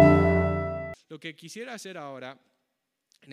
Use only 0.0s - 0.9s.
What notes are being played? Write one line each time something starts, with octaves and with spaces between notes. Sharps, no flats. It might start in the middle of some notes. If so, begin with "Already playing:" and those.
Already playing: F2 D3 G3 E5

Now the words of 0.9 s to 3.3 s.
lo que quisiera hacer ahora, en